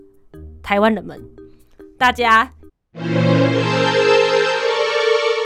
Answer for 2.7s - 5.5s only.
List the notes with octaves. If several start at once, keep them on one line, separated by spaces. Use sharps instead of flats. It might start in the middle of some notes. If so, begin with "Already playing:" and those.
A#2 E3 C#4 C5
G#4 A#4 C5 A5 E6 G6
A4 A#4 D5 C#6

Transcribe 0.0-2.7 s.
台湾人们，大家